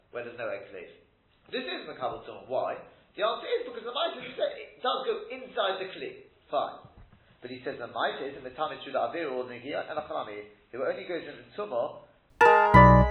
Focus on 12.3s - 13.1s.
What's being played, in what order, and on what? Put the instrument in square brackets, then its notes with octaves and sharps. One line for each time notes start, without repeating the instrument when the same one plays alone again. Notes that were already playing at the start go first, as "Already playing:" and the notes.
[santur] G#3 A#4 [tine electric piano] A5
[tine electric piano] B1 D5 [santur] B5